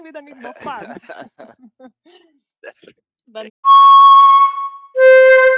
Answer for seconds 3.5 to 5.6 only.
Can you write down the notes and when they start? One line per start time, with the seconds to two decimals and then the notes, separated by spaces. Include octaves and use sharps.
3.66 C#6
4.96 C5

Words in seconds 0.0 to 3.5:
we don't need more funds but